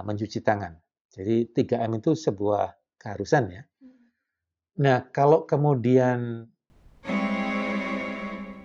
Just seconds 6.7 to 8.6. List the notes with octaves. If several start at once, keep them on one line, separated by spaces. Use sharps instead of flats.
G3 G#3 C4 E4 C#5